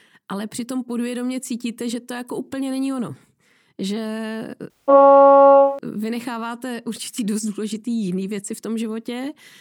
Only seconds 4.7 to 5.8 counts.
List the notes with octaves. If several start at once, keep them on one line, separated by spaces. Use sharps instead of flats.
C#4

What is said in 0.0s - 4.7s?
ale přitom podvědomě cítíte, že to jako úplně není ono. Že